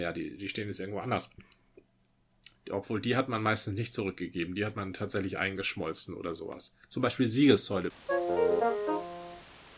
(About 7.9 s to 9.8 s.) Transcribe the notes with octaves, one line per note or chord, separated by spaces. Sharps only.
F3 C#5
F2
A#4
G#3
A#3
G#3
F3 D#4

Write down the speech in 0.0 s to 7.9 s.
mehr, die, die stehen jetzt irgendwo anders. Obwohl die hat man meistens nicht zurückgegeben, die hat man tatsächlich eingeschmolzen oder sowas. Zum Beispiel Siegessäule